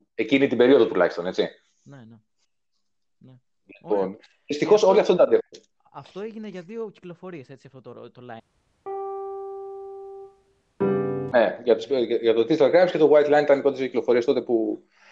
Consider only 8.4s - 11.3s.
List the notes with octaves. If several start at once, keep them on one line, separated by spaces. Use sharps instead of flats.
G4
G2 C#3 G3 B3